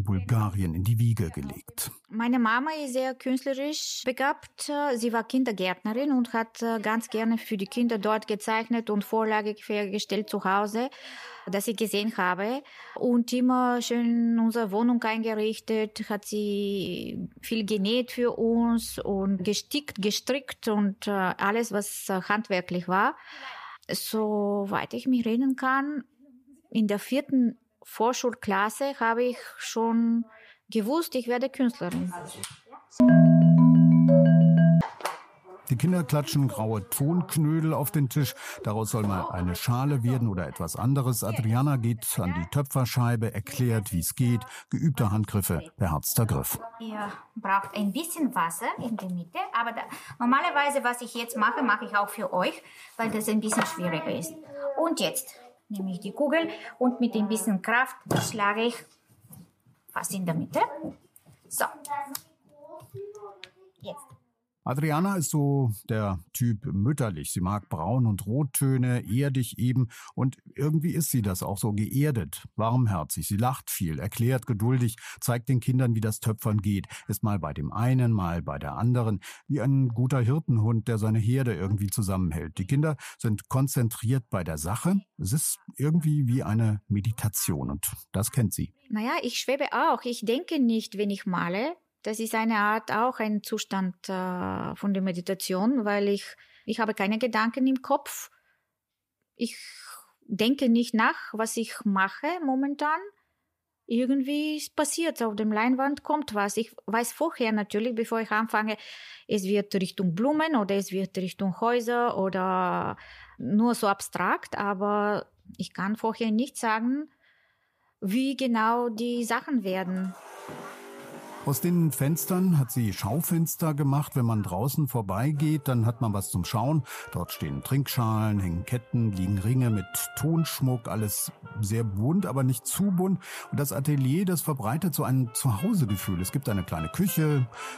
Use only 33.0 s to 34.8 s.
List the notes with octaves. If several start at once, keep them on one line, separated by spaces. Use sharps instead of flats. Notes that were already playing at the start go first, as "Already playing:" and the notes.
Already playing: B3 D#5
E3
E3
E3
B3
E3
B3
E3 C#5
E3
E3
E3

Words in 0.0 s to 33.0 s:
Bulgarien in die Wiege gelegt. Meine Mama ist sehr künstlerisch begabt. Sie war Kindergärtnerin und hat äh, ganz gerne für die Kinder dort gezeichnet und Vorlage gestellt zu Hause, dass ich gesehen habe. Und immer schön unsere Wohnung eingerichtet, hat sie viel genäht für uns und gestickt, gestrickt und äh, alles, was äh, handwerklich war. Soweit ich mich erinnern kann, in der vierten Vorschulklasse habe ich schon gewusst, ich werde Künstlerin.